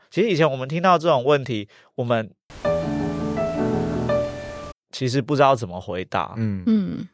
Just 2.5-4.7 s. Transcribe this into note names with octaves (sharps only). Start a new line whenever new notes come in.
E2 D5
D3 A3 D4
E2
D3 A3 D4
E2 E5
B2 A3 D4
E2
B2 A3 D4
D5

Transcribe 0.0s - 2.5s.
其实以前我们听到这种问题，我们